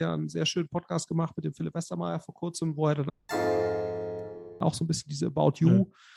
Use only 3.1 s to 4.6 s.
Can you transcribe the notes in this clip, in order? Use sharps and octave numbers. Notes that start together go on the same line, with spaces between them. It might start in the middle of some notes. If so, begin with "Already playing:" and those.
F2 G#2 F5 A5